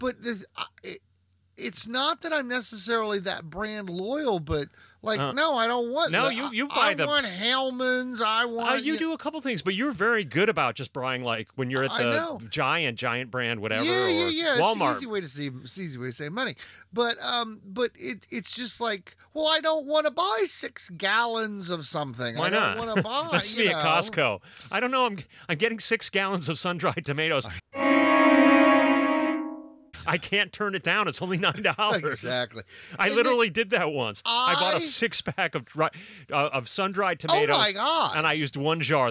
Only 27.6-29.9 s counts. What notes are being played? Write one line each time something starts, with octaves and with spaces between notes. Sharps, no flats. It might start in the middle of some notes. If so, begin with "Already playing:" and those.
C4 C#4 D#4 E4 C#5